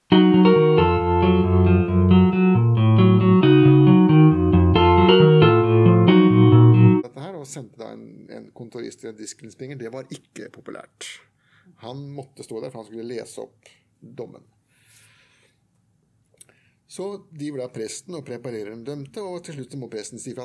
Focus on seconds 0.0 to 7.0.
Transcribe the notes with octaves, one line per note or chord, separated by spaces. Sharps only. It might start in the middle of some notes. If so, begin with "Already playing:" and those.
F#3 D#4 F#4
F#3
F#4 A#4
D#3
F2 F4 A4
F2
F#3
F#2
F3
F#2
F#3
F#3
A#2
A2
F#3
F#3
C#3 D#4 F#4
C#3
F#3
D#3
F2
F2
F2 F4 A4
F#3
F#4 A#4
D#3
A2 F4 A4
A2
F3
F#3 D#4 F#4
A#2
A#2
F#3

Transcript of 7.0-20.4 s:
dette her, og sendte da en, en kontorist til en disklinspringer. Det var ikke populært. Han måtte stå der, for han skulle lese opp dommen. Så driver da presten og preparerer den dømte, og til slutt må presten si fra